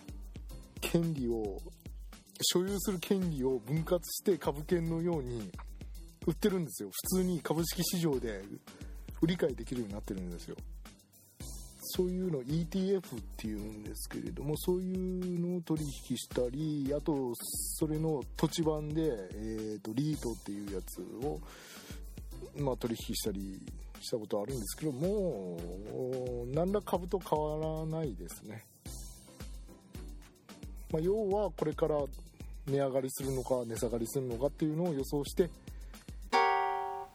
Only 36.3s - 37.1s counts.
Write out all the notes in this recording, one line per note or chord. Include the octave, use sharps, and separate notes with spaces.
G4 A#4 C#5 F#5